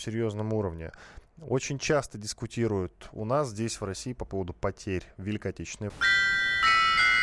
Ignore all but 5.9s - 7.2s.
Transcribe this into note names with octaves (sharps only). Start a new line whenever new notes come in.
F6 G6 A#6 B6
E6 A#6 B6 C#7 D#7
F#6 C7